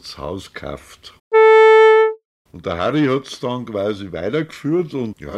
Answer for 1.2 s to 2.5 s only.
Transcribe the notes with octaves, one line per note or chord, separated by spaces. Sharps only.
A4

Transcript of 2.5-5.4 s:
Und der Harry hat es dann quasi weitergeführt und ja,